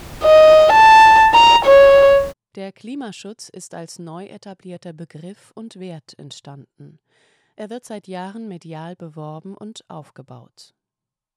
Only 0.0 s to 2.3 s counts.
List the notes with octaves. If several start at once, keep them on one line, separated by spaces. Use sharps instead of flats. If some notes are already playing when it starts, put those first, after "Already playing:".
D#5
A5
A#5
C#5